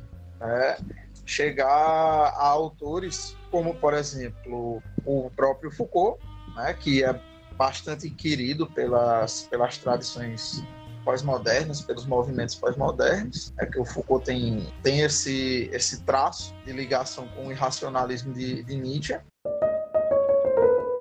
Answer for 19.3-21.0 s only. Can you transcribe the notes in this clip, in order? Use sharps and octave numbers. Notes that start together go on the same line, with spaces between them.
D5
D#5
D#5
C#5
C#5
C5
A#4
B4
B4